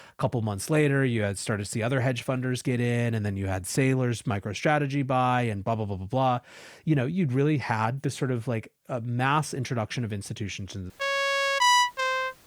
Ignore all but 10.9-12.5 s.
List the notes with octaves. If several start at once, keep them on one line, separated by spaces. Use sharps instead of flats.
C#5
B5
C5